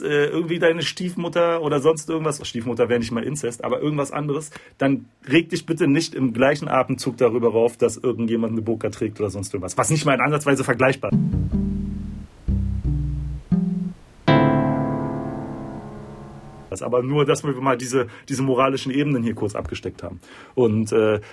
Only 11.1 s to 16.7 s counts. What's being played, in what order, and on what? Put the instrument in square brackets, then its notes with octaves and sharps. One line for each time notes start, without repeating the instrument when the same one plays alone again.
[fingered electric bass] D3 F3 G3 A3
A#1 F#2 D3
D1 D2 G3
C2 G2
B1 D3
F3 G3
[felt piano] C#2 A2 D3 [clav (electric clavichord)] C4 E4